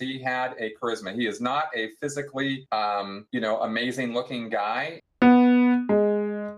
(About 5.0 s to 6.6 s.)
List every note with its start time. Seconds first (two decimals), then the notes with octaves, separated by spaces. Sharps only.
5.22 B3
5.89 G#3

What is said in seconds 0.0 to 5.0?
He had a charisma. He is not a physically, um, you know, amazing looking guy.